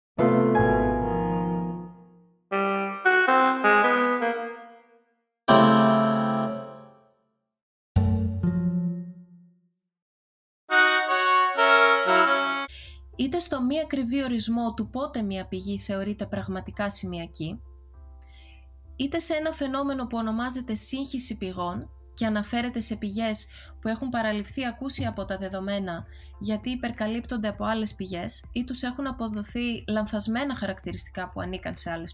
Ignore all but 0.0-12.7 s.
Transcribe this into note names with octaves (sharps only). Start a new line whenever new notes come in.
C3 A3 B3 F4
G#1 B2 G#5
D#3 F3
G3
F#4
C4
G#3
B3
A#3
C#3 F#3 A3 C4 E4 G4
F#2 A3
F3 F#3
D#4 F#4 F#5
F#4 C#5
C#4 A#4 E5
F#3 E4 F5
C#4